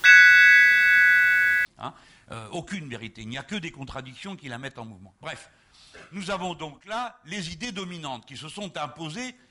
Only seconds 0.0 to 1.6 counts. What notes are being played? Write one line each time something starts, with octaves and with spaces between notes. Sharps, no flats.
F#6 G#6 B6 C#7 E7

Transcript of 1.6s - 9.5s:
Hein. Euh, aucune vérité. Il n'y a que des contradictions qui la mettent en mouvement. Bref, nous avons donc là les idées dominantes qui se sont imposées